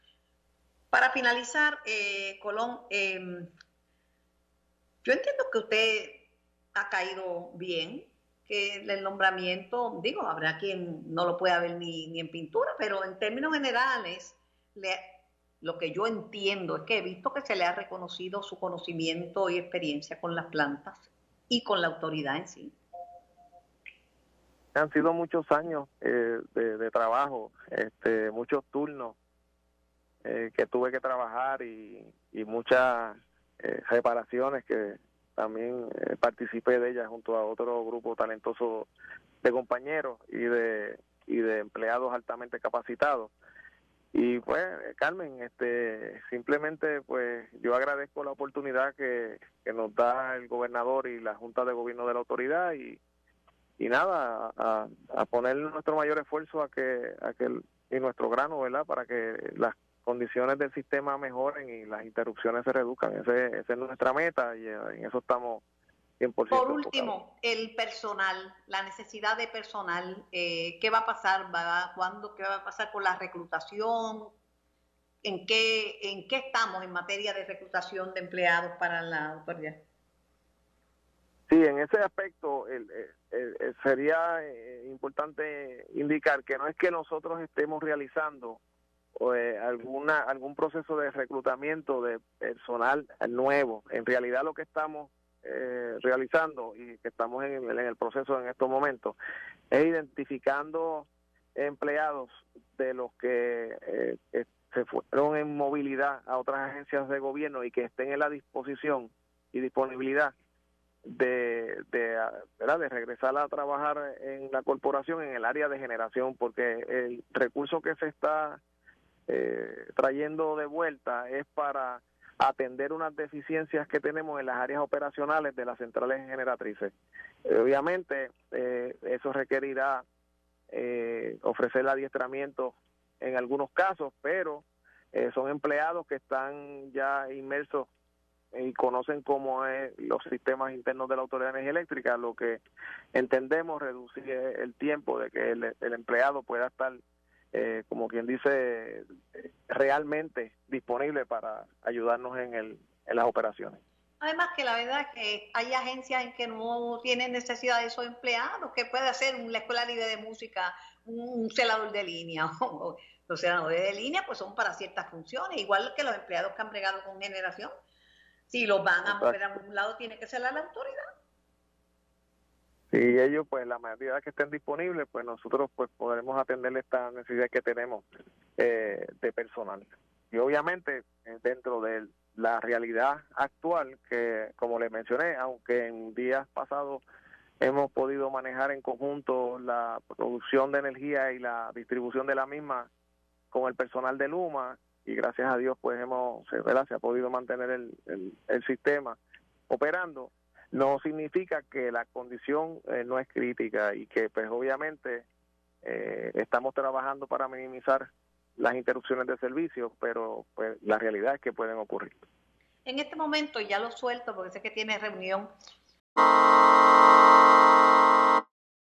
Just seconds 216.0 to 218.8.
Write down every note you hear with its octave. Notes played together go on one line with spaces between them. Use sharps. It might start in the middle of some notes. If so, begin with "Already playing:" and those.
A3 C4 D#4 A#4 B5 C6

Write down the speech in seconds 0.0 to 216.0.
Para finalizar, eh, Colón, em, yo entiendo que usted ha caído bien, que el nombramiento, digo, habrá quien no lo pueda ver ni, en pintura, pero en términos generales, lo que yo entiendo es que he visto que se le ha reconocido su conocimiento y experiencia con las plantas y con la autoridad en sí. Han sido muchos años eh, de, trabajo, este, muchos turnos eh, que tuve que trabajar y, muchas eh, reparaciones que también eh, participé de ellas junto a otro grupo talentoso de compañeros y de y de empleados altamente capacitados. Y pues Carmen este simplemente pues yo agradezco la oportunidad que, nos da el gobernador y la junta de gobierno de la autoridad y y nada a, poner nuestro mayor esfuerzo a que a y nuestro grano verdad para que las condiciones del sistema mejoren y las interrupciones se reduzcan. Ese, esa es nuestra meta y eh, en eso estamos 100%. Por último, el personal, la necesidad de personal, eh, ¿qué va a pasar? ¿Va, ¿Cuándo? ¿Qué va a pasar con la reclutación? ¿En qué, ¿En qué estamos en materia de reclutación de empleados para la autoridad? Sí, en ese aspecto sería eh, importante indicar que no es que nosotros estemos realizando eh, alguna algún proceso de reclutamiento de personal nuevo. En realidad lo que estamos eh, realizando y que estamos en, el proceso en estos momentos es identificando empleados de los que eh, se fueron en movilidad a otras agencias de gobierno y que estén en la disposición y disponibilidad de, de, ¿verdad? de regresar a trabajar en la corporación en el área de generación, porque el recurso que se está eh, trayendo de vuelta es para atender unas deficiencias que tenemos en las áreas operacionales de las centrales generatrices. Eh, obviamente, eh, eso requerirá ofrecer el adiestramiento en algunos casos, pero son empleados que están ya inmersos y conocen cómo es los sistemas internos de la Autoridad de Energía Eléctrica, lo que entendemos reducir el tiempo de que el empleado pueda estar eh, como quien dice, realmente disponible para ayudarnos en, el, en las operaciones. Además que la verdad es que hay agencias en que no tienen necesidad de esos empleados, que puede hacer la escuela libre de música, un celador de línea. los celadores de línea pues son para ciertas funciones, igual que los empleados que han bregado con generación. Si los van a mover a un lado, tiene que ser la autoridad si ellos pues la mayoría que estén disponibles pues nosotros pues podremos atender esta necesidad que tenemos eh, de personal y obviamente eh, dentro de la realidad actual que como les mencioné aunque en días pasados hemos podido manejar en conjunto la producción de energía y la distribución de la misma con el personal de Luma y gracias a Dios pues hemos ¿verdad? se ha podido mantener el, el sistema operando no significa que la condición eh, no es crítica y que pues obviamente eh, estamos trabajando para minimizar las interrupciones de servicio, pero pues la realidad es que pueden ocurrir. En este momento, ya lo suelto porque sé que tiene reunión,